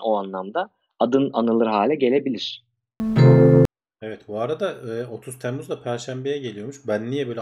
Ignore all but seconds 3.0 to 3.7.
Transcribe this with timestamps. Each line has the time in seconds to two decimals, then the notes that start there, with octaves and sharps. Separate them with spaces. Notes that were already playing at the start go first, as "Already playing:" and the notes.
Already playing: A3
3.16 C3 D#3 C4 F4 A4 C5